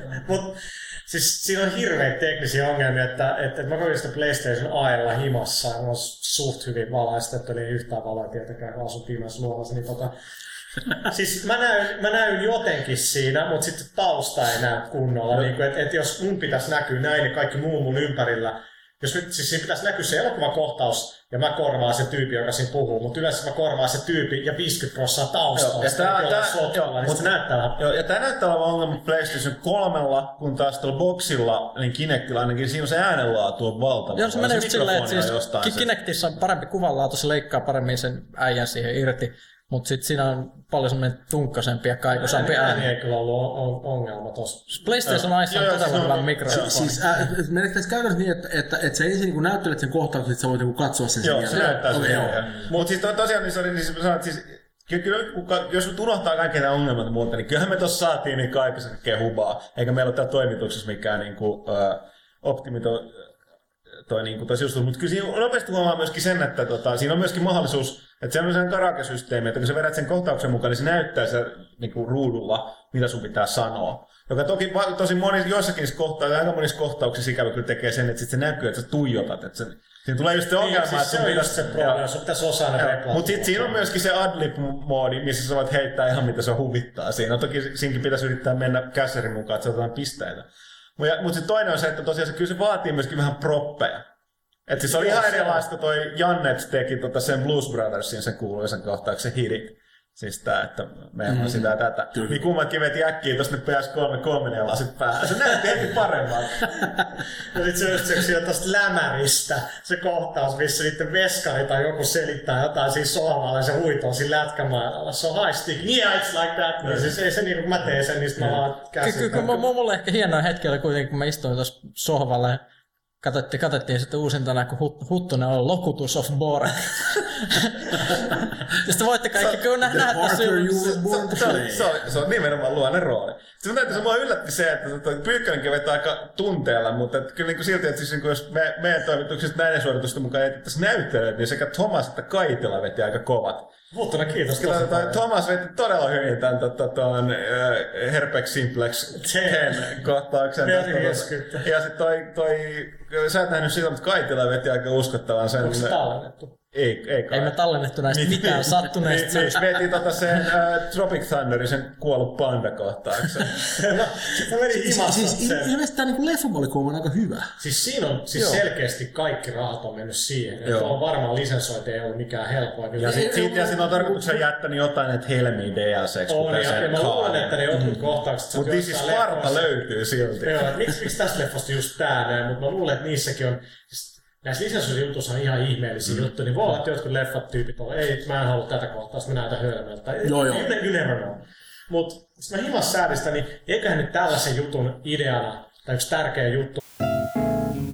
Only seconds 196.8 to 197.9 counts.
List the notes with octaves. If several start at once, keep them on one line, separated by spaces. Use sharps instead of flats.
F#1 A2 C3 E5 F5
A#1 D3 A3 B3 G#4
G1 D2 C#3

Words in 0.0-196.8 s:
mut, siis siinä on hirveitä teknisiä ongelmia, että, että, että mä koin sitä PlayStation Aella himassa ja mulla on suht hyvin valaistettu, eli yhtään valoa tietenkään, kun asun pimeässä luolassa, niin tota, siis mä näyn, mä näyn jotenkin siinä, mutta sitten tausta ei näy kunnolla. Niin kuin, että, että jos mun pitäisi näkyä näin, niin kaikki muu mun ympärillä, jos nyt, siis siinä pitäisi näkyä se elokuvakohtaus, ja mä korvaan se tyyppi, joka siinä puhuu, mutta yleensä mä korvaan se tyyppi ja 50 prosenttia taustaa. Joo, ja tää- tää- sotkalla, joo, niin mut- se näyttää vähän Joo, ja tämä näyttää olevan ongelma PlayStation 3, kun taas tuolla boxilla, niin Kinectillä ainakin siinä on se äänenlaatu on valtava. Joo, se menee just silleen, että siis jostain Ki- se- Kinectissa on parempi kuvanlaatu, se leikkaa paremmin sen äijän siihen irti, mutta sitten siinä on paljon semmoinen tunkkaisempi ja kaikuisampi ääni ääni. ei kyllä ollut on- on- ongelma tossa. PlayStation Aissa on siis hyvä on- mikrofoni. Siis äh, meneekö tässä käytännössä niin, että, että, että sä ensin niin näyttelet sen kohtauksen, että sä voit niin katsoa sen Joo, sen se jälkeen? näyttää Okei, okay, joo. joo. Mutta siis to, tosiaan, niin, se oli, niin se sanoit, siis, ky- kyllä, kun jos nyt unohtaa kaikki nämä ongelmat ja muuta, niin kyllähän me tuossa saatiin niin kaikessa kaikkea hubaa. Eikä meillä ole täällä toimituksessa mikään niin kuin, äh, optimito, toi, niin kuin, toi. Mutta kyllä siinä nopeasti huomaa myöskin sen, että tota, siinä on myöskin mahdollisuus, että se on sellainen karakesysteemi, että kun sä vedät sen kohtauksen mukaan, niin se näyttää se niin kuin ruudulla, mitä sun pitää sanoa. Joka toki tosi moni, joissakin kohtauksissa, aika monissa kohtauksissa ikävä kyllä tekee sen, että sit se näkyy, että sä tuijotat. Että se, siinä tulee just se ongelma, Niin, siis että se sun pitäisi... se probleema, sun pitäisi osaa ne. Mutta sitten siinä on myöskin se adlib-moodi, missä sä voit heittää ihan mitä se huvittaa siinä. No, toki siinkin pitäisi yrittää mennä kässärin mukaan, että saadaan pisteitä. Mutta sitten toinen on se, että tosiaan se, kyllä se vaatii myöskin vähän proppeja. Et siis se oli ihan erilaista, toi Jannet teki tota sen Blues Brothersin sen kuuluisen kohtauksen hitit. Siis tää, että meillä on sitä ja tätä. Kyllä. Niin kummatkin veti äkkiä tosta nyt PS3 kolmen ja lasit päähän. Se näytti heti paremmalta. Ja sit se just se, tosta lämäristä se kohtaus, missä niiden veskari tai joku selittää jotain siinä sohvalla ja se huitoo siinä lätkämailalla. Se on high stick, yeah it's like that. Niin siis ei se niin kuin mä teen sen, niin mä vaan käsin. Kyllä, kyllä, mulla ehkä hienoa hetki kuitenkin, kun mä istuin tuossa sohvalla ja katsottiin, katsottiin sitten uusintana, kun Hut- Huttunen on Locutus of Borg. ja sitten voitte kaikki kyllä nä- nähdä to se, on, se, on, se on nimenomaan luonne rooli. Sitten täytyy, se mua yllätti se, että Pyykkönenkin vetää aika tunteella, mutta että kyllä niin kuin silti, että siis niin kuin jos me, meidän toimituksista näiden suoritusten mukaan etsittäisiin näyttelyt, niin sekä Thomas että Kaitila veti aika kovat. Muttuna kiitos Kyllä tosi toi. Thomas veti todella hyvin tämän tota, ton, äh, Herpex Simplex Ten. 10 kohtauksen. Tästä, ja sitten toi, toi, sä et nähnyt sitä, mutta Kaitila veti aika uskottavan sen. Onko se tallennettu? Ei, ei kai. Ei me tallennettu näistä mitään sattuneista. Niin, niin, veti tota sen uh, Tropic Thunderin sen kuollut panda kohtauksen. No, menin Siis, siis sen. ilmeisesti tämä niin leffavalikoima on aika hyvä. Siis siinä on siis Joo. selkeästi kaikki rahat on mennyt siihen. Että on varmaan lisensointi ei ollut mikään helppoa. Ja se- sit, sit, ja siinä on tarkoituksena jättänyt jotain näitä helmiä DLCksi, on, ja, ja mä luulen, että ne jotkut kohtaukset... Mutta This is joissain Sparta löytyy silti. Joo, miksi, miksi tästä leffasta just tää näin, mutta mä luulen, että niissäkin on, siis näissä lisensointijutuissa on ihan ihmeellisiä mm. juttuja, niin voi olla, että jotkut leffat tyypit on, ei, mä en halua tätä kohtaa, mä näytän hölmöltä. Joo, joo. You, you never know. Mutta sitten mä himas säädistä, niin eiköhän nyt tällaisen jutun ideana, tai yksi tärkeä juttu